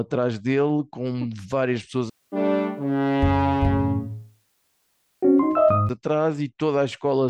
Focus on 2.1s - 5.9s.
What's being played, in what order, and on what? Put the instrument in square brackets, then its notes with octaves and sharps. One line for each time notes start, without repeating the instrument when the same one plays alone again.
[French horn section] G3 A3 D4
C#3
[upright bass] F2
F#2 A2
[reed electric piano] C4 C#4 F#4
D#4 C6
D#5 E5 E6
G#2 D#6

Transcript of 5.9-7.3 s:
atrás, e toda a escola